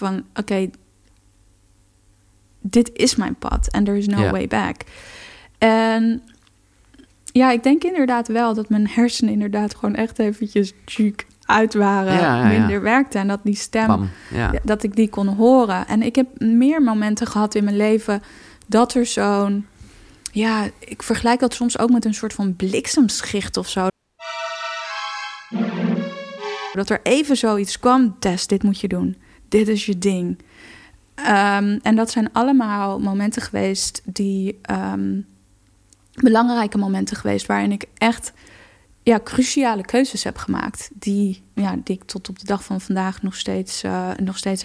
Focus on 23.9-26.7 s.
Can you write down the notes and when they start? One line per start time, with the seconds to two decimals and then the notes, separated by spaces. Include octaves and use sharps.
24.18 E5 A#5 D6 E6 F#6
24.80 G#5 C6 C#6 E6 G6 G#6
25.51 F3 G3 A3 A#3
25.92 C#5
26.36 G#4 G5 A5 B5 C#6